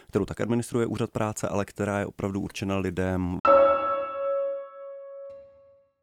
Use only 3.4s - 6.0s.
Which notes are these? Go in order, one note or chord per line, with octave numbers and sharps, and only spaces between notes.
C#5 E6